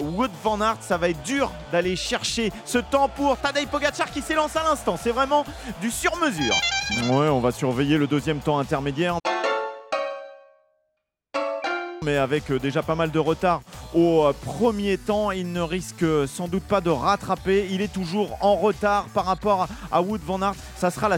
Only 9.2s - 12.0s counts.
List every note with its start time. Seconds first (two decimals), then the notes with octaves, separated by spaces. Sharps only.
9.25 A3 F4 F#4 A5
9.44 A4 C#5 F5 A5
9.92 C#5 D#5 G5
11.34 D4 C#5 E5
11.64 F4 F5 G5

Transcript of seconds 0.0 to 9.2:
Wood Van Aert. Ça va être dur d'aller chercher ce temps pour Tadej Pogacar qui s'élance à l'instant. C'est vraiment du sur-mesure. Ouais, on va surveiller le deuxième temps intermédiaire,